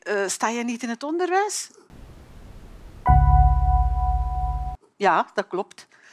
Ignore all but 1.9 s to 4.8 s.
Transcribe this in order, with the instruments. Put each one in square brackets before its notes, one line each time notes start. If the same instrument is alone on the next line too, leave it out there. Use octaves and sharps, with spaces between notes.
[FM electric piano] G#1 C#2 F#5 B5